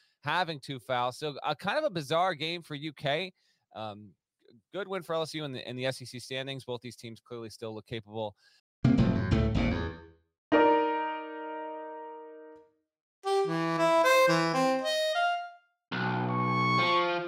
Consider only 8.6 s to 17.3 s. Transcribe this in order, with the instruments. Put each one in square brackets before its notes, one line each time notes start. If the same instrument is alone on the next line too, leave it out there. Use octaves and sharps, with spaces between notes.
[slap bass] C3 A#3
F1 A2 F3 F#3
F#2
C#2 A2 A3
G#1 D#2 A#2
E2
[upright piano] D#4 A#4 D5
[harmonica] G4
E3
E4
C5
E3
C4
D#5
F5
[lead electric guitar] B1
[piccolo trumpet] C#6
[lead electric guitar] F3